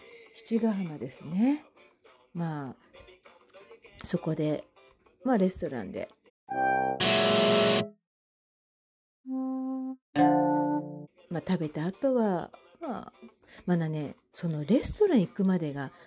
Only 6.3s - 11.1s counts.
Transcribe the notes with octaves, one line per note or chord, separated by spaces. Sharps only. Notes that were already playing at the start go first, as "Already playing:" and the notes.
C2 G5
A#2 F#3 G#3 E5
C4
D3 F3 D4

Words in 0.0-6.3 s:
七ヶ浜ですね。まあ、そこで、まあ、レストランで、